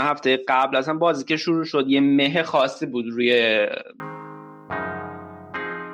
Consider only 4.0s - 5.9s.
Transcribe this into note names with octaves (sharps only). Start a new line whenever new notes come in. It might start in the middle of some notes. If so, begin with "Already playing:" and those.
Already playing: D#3 G#3 C4
F#2 C#3 F3 G#3 D#4
F3 C4 D#4 G#4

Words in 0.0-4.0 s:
هفته قبل اصلا بازی که شروع شد یه مه خاصی بود روی